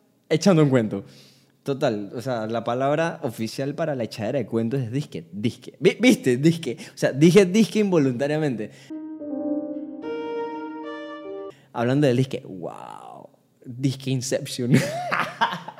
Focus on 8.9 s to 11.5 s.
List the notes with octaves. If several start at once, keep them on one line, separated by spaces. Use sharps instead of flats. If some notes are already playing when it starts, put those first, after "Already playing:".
Already playing: D#4
D4
C4
D4
D#4 A#4
D5
G4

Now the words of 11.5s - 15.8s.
Hablando del disque, wow, disque Inception.